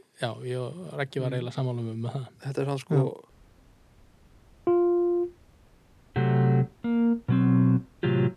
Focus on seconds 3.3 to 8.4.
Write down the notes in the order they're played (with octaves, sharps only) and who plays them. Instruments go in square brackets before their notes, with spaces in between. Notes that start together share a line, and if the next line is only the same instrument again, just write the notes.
[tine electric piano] F4
[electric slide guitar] C3 F#3 A3 F#4 G4
A#3
B2 F#3 C4
A2 C3 E3 F#3 F4 G4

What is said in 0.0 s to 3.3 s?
já, ég og Raggi var eiginlega sammálum um það. Þetta er hann sko